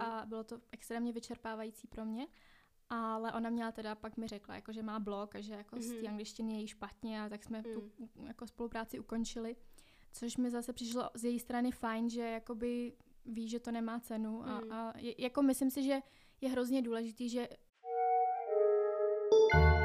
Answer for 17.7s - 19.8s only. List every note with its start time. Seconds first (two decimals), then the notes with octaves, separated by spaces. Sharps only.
17.85 A#4 F#5
18.31 F5 G5
18.47 G#4 A4 D#5
19.32 A4
19.50 D#2 F#4 F5 A5 F#6 C7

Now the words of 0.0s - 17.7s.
a bylo to extrémně vyčerpávající pro mě. Ale ona měla teda, pak mi řekla, jako, že má blog a že jako mm-hmm. z té mhm. angličtiny je jí špatně a tak jsme mm. tu jako spolupráci ukončili. Což mi zase přišlo z její strany fajn, že jakoby ví, že to nemá cenu a, mm. a je, jako myslím si, že je hrozně důležitý, že